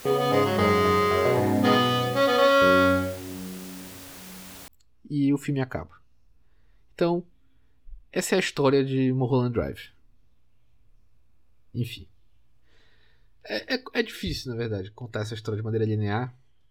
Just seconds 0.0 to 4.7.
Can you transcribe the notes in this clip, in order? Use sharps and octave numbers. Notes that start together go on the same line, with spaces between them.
C#3 B3
B3
G#2 G#3
F#3
F#2 D#3 G#3
F#2
F#2
B2
G#2
D#3 G#3 B3
C#4
B3
C#4
F#2